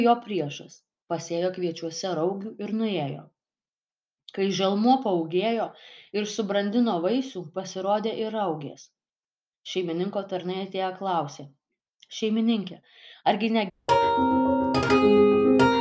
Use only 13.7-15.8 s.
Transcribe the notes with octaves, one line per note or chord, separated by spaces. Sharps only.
A#4 C#5
G4
C4
C4
C#5
G4
G4 G#4
A#4
C4 G#4
G#3
G#3
G4
C4
G4 A#4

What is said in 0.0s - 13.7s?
jo priešas, pasėjo kviečiuose raugių ir nuėjo. Kai žalmuo paugėjo ir subrandino vaisių, pasirodė ir raugės. Šeimininko tarnai atėjo klausė, šeimininke argi ne